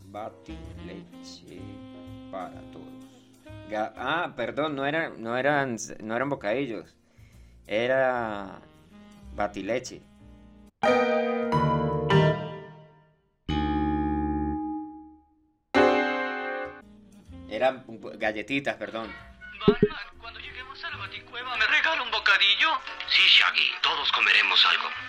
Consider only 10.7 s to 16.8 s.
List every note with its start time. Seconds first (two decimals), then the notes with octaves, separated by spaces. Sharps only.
10.83 A#3 B3 D#5 G5 A#6
11.52 D#2 D3 F#4 B5
12.10 A#2 D#3 G3 A3 A#5 B5
13.49 D2 D#4 G#5
15.75 C4 D4 F#4 G#4 C5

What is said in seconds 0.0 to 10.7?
Batileche para todos. ah, perdón, no eran, no eran, no eran bocadillos. Era batileche.